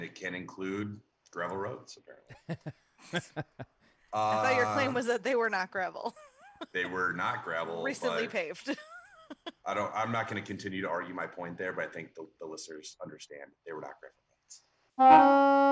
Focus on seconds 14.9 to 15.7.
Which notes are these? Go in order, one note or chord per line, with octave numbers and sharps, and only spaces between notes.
C4
D#4
C#4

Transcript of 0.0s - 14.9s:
it can include gravel roads, apparently. I thought your claim Uh, was that they were not gravel, they were not gravel. recently paved. I don't I'm not going to continue to argue my point there, but I think the, the listeners understand they were not gravel